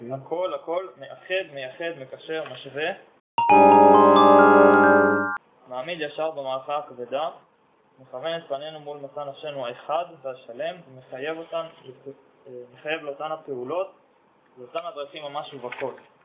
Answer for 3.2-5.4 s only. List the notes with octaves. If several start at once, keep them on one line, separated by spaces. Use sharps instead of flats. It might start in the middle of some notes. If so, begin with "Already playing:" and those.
A#5
G#2 G3 D4 G#4 G#5
A#5
C6
D6
F6
F6
G6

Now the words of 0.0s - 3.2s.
כן. הכל, הכל, מאחד, מייחד, מקשר, משווה,